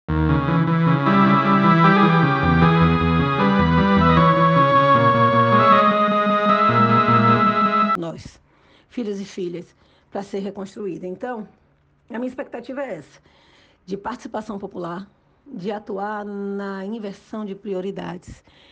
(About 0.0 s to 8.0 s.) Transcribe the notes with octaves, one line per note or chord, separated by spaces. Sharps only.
D#2
C#3
E3
E3
C#3
G3 E4
C#3
G3
E3
G3 G4
G#4
E3
G4
C#3
E2
E3 G#4
E2
E2
C#3
G3 B4
E2
G3
E2 E5
D#5
E3 C#5
E3
C#3
C#3
A#2
A#2
A#2
G#3
E5
G#3 D#5
G#3
G#3
G#3
G#3 E5
A#2
G#3
A#2
G#3
G#3
G#3